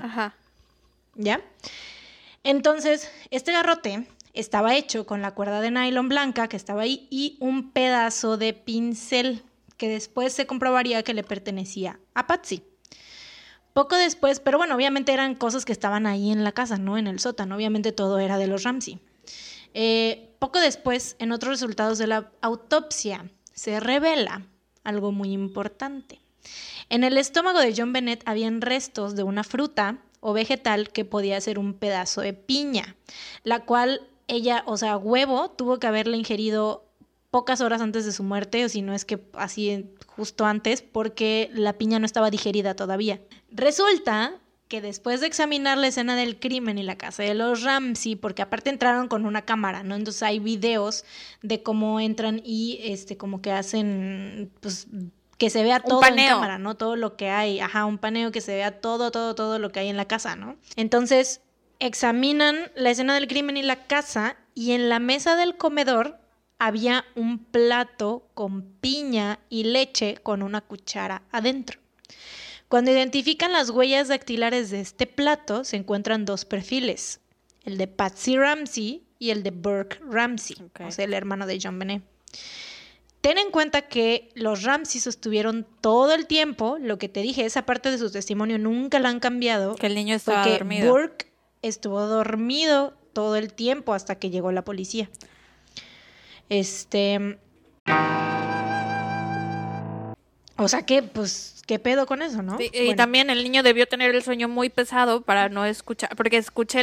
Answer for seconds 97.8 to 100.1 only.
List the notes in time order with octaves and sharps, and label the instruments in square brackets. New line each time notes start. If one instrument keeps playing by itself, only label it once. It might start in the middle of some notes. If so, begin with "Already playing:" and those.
[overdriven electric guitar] A2 B3 [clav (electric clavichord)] D#3 D#4 G4 [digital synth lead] E3 [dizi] G5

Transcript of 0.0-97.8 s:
Ajá. ¿Ya? Entonces, este garrote estaba hecho con la cuerda de nylon blanca que estaba ahí y un pedazo de pincel que después se comprobaría que le pertenecía a Patsy. Poco después, pero bueno, obviamente eran cosas que estaban ahí en la casa, ¿no? En el sótano. Obviamente todo era de los Ramsey. Eh, poco después, en otros resultados de la autopsia, se revela algo muy importante. En el estómago de John Bennett habían restos de una fruta o vegetal que podía ser un pedazo de piña, la cual ella, o sea, huevo, tuvo que haberla ingerido pocas horas antes de su muerte, o si no es que así justo antes, porque la piña no estaba digerida todavía. Resulta que después de examinar la escena del crimen y la casa de los Ramsey, porque aparte entraron con una cámara, ¿no? Entonces hay videos de cómo entran y este como que hacen pues que se vea todo en cámara, ¿no? Todo lo que hay, ajá, un paneo que se vea todo, todo, todo lo que hay en la casa, ¿no? Entonces, examinan la escena del crimen y la casa y en la mesa del comedor había un plato con piña y leche con una cuchara adentro. Cuando identifican las huellas dactilares de este plato, se encuentran dos perfiles, el de Patsy Ramsey y el de Burke Ramsey, o sea, el hermano de John Benet. Ten en cuenta que los Ramsey sostuvieron todo el tiempo, lo que te dije, esa parte de su testimonio nunca la han cambiado. Que el niño estaba dormido. Burke estuvo dormido todo el tiempo hasta que llegó la policía. Este,